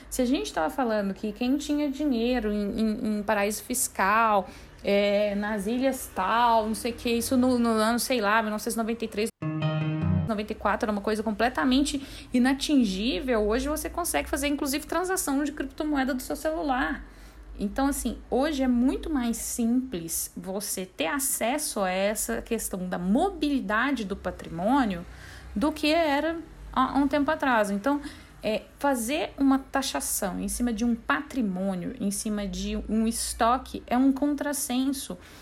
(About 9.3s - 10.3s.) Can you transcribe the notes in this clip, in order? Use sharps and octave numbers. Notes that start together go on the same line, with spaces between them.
D#3
D#3 D#5
D#3
F#2